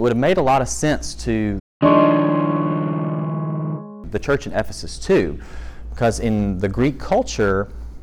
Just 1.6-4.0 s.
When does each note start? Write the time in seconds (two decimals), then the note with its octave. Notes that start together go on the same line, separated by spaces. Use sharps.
1.82 D#3 F3 G#3 D4 C#5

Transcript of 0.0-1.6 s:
it would have made a lot of sense to